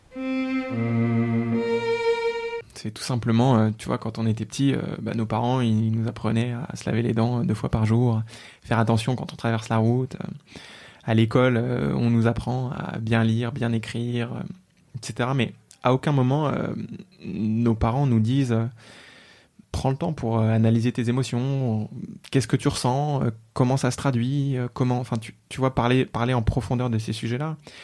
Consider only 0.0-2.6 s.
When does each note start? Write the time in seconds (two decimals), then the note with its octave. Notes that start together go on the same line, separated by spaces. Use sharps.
0.15 C4
0.74 A#2
1.57 A#4